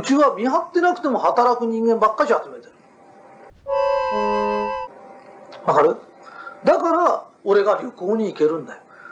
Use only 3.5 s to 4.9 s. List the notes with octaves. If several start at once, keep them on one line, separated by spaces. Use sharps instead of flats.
C5 C#5 A5 B5
G#3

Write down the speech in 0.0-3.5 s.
うちは見張ってなくても働く人間ばっかり集めてる。